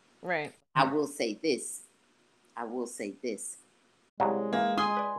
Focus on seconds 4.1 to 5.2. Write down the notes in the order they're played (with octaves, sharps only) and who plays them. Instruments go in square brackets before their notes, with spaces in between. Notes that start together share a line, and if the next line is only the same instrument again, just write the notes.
[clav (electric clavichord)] C2 C#3 F#3 [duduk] G#3
[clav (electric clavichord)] E3 [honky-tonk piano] A#3
[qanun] G#5 C6 [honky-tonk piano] D#6
[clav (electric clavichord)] B4 D5